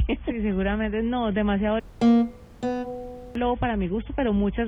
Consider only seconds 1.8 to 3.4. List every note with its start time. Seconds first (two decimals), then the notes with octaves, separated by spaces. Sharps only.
2.01 A#3
2.63 B3